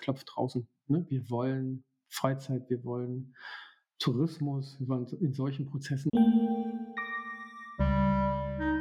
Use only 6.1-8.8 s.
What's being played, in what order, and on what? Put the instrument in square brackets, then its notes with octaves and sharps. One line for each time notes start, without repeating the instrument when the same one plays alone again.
[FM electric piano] A3 A#3 G5
D6 A#6
[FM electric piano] C#2 [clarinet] G3
[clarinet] D#4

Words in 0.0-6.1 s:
klopft draußen. Ne? Wir wollen Freizeit, wir wollen Tourismus, wir wollen in solchen Prozessen